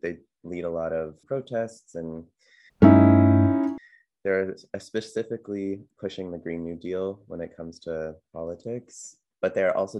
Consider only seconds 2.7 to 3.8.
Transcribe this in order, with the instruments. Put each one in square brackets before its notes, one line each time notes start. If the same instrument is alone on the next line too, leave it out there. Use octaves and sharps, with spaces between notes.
[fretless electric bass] G2 G3 A3 [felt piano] C#4 D#4 E4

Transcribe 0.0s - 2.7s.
They lead a lot of protests and